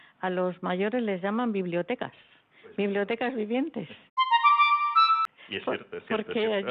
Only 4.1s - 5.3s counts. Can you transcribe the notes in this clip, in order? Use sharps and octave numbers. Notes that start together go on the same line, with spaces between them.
C6
A#5
D6
D6
E6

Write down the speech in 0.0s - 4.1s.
a los mayores les llaman bibliotecas, bibliotecas vivientes.